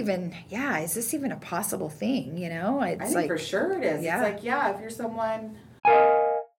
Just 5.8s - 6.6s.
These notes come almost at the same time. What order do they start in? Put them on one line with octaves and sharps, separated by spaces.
G#5 A#4 F5 D#5